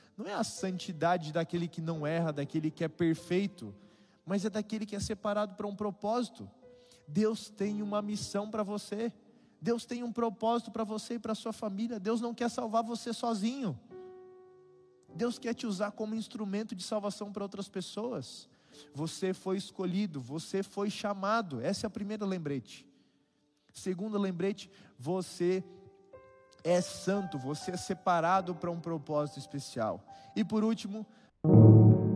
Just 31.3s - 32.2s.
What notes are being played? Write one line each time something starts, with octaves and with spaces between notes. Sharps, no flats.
A2 D#3 F#3